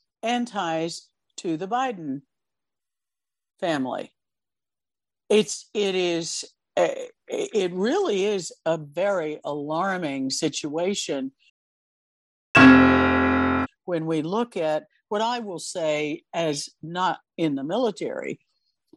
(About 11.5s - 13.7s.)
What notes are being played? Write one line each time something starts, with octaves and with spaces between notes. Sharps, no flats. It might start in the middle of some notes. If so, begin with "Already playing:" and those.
F1 C3 F6 G#6 E7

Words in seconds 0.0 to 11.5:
and ties to the Biden family. It's it is it really is a very alarming situation